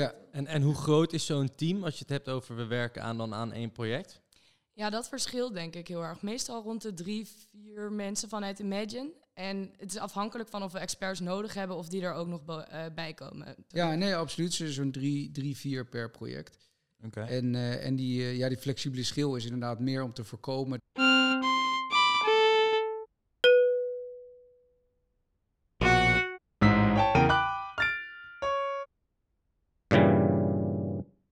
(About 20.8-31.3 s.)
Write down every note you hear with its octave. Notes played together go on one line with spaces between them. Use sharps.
C4 F6
C6
B5 D6
A4
B4 D#7
A#1 B2 F#4 F#5
A1 G#2 G#3 E6 B6
C#5 G5 A5
E2 C#3 A#4 G5 D#7
G5 B5 D6 F#6
F6 A6 D7
C#5 C#6
G2 A#2 C#3 E3 G3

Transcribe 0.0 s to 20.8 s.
Ja, en, en hoe groot is zo'n team als je het hebt over we werken aan dan aan één project? Ja, dat verschilt denk ik heel erg. Meestal rond de drie, vier mensen vanuit Imagine. En het is afhankelijk van of we experts nodig hebben of die er ook nog uh, bij komen. Ja, nee, absoluut. Zo'n drie, drie, vier per project. Okay. En, uh, en die, uh, ja, die flexibele schil is inderdaad meer om te voorkomen